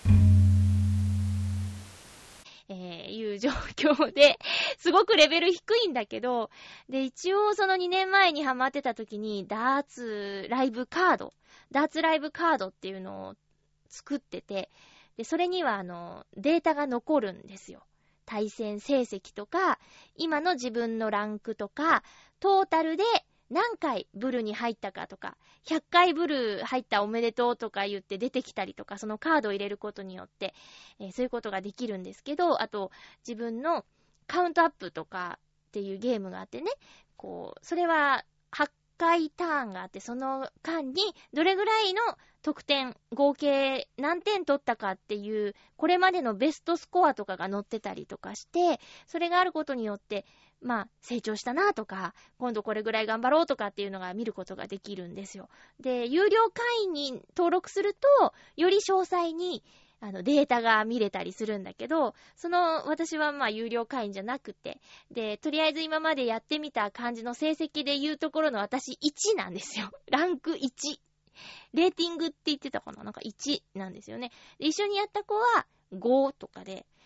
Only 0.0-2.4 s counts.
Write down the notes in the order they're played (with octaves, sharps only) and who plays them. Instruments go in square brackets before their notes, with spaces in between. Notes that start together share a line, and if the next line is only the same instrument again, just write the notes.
[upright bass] F#2 G#3